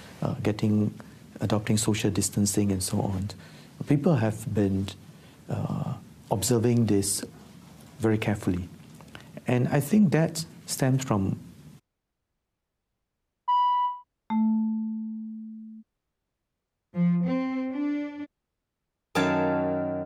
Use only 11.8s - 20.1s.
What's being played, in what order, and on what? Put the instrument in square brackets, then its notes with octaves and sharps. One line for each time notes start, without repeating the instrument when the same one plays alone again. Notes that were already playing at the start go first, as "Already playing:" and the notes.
[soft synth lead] B5
[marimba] A3
[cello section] F3
C4
D4
[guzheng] F#2 D#3 F#3 C#5 F5 A5